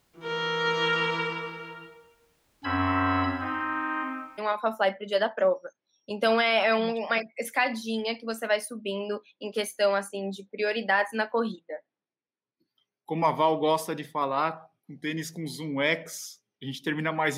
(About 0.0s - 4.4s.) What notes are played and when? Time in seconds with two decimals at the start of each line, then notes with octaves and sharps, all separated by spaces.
0.19 E3 A#4
2.64 F#2 C4 C#4 B5 E6 G#6
3.41 C4 D#4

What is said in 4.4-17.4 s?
e um AlphaFly para o dia da prova. Então é, é um, uma escadinha que você vai subindo em questão assim de prioridades na corrida como a Val gosta de falar, um tênis com Zoom X, a gente termina mais